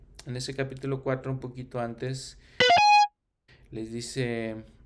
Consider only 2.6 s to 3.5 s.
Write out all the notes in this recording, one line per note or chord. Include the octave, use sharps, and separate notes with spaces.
B4
F5
G#5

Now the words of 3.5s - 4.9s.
les dice,